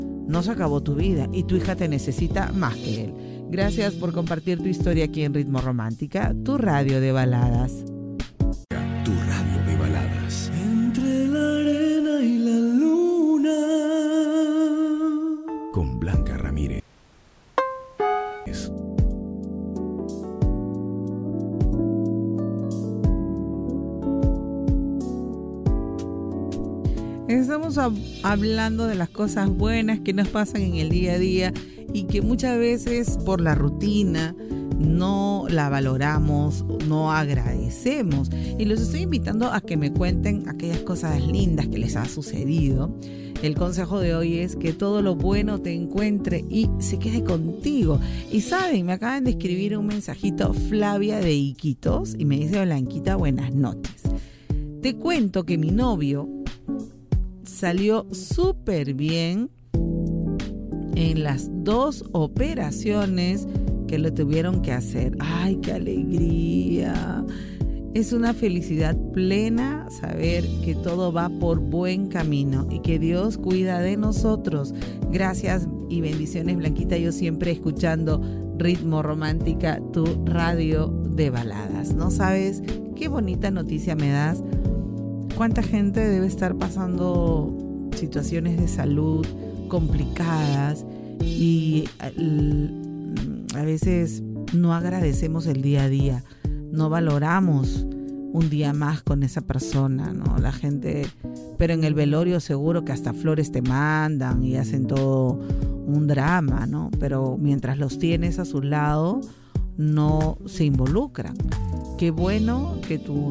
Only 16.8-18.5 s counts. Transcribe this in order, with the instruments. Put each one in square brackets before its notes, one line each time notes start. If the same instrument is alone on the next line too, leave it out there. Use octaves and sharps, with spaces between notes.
[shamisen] C5
[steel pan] G#4 [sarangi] F#5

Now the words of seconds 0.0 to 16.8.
No se acabó tu vida y tu hija te necesita más que él. Gracias por compartir tu historia aquí en Ritmo Romántica, tu radio de baladas.